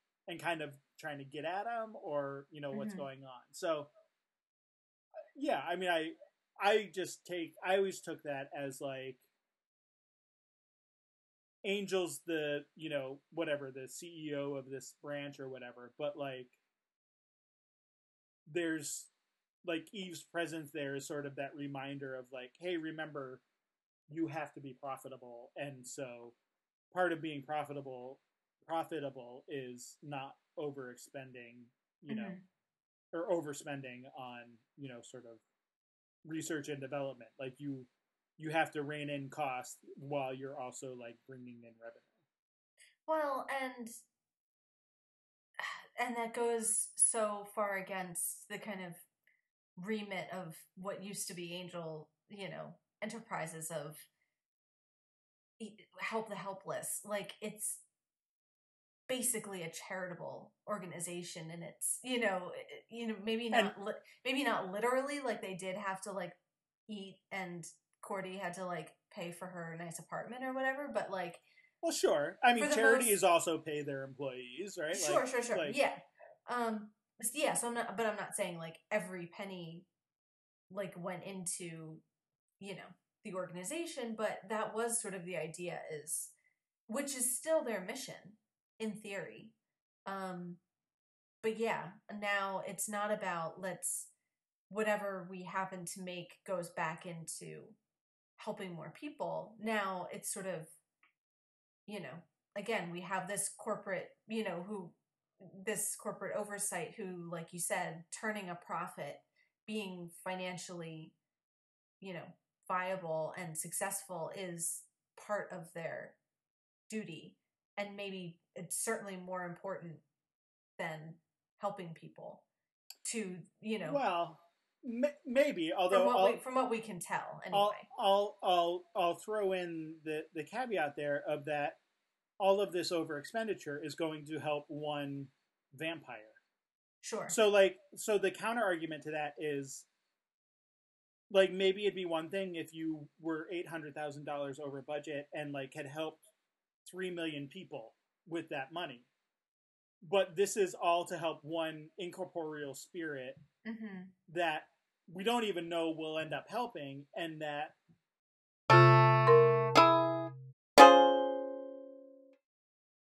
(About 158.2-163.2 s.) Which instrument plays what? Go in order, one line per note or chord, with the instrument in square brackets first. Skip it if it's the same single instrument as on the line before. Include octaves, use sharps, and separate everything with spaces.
[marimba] C3 F4 [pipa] A3
[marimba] A#4 C6
[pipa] E4 G#4
C#4 F4 G#4 C5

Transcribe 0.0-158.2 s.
and kind of trying to get at him, or you know what's Mhm. going on? So yeah, I mean, I I just take I always took that as like Angel's the you know whatever the CEO of this branch or whatever, but like there's like Eve's presence there is sort of that reminder of like, hey, remember you have to be profitable, and so part of being profitable profitable is not overexpending, you know, Mhm. or overspending on you know sort of research and development like you you have to rein in costs while you're also like bringing in revenue Well, and and that goes so far against the kind of remit of what used to be Angel, you know, enterprises of e- help the helpless. Like it's basically a charitable organization and it's you know you know maybe not li- maybe not literally like they did have to like eat and Cordy had to like pay for her nice apartment or whatever but like well sure i mean charities most- also pay their employees right Sure, Like- sure, sure. like- yeah. Um yeah, so I'm not but I'm not saying like every penny like went into, you know, the organization, but that was sort of the idea is which is still their mission in theory. Um but yeah, now it's not about let's whatever we happen to make goes back into helping more people. Now it's sort of you know, again, we have this corporate, you know, who this corporate oversight who like you said, turning a profit, being financially, you know, viable and successful is part of their duty and maybe it's certainly more important than helping people to, you know, well maybe from although what, we, from what we can tell I'll, anyway. I'll i'll i'll throw in the the caveat there of that all of this over expenditure is going to help one vampire sure. So like so the counter argument to that is like maybe it'd be one thing if you were eight hundred thousand dollars over budget and like had helped three million people with that money. But this is all to help one incorporeal spirit hmm that we don't even know will end up helping and that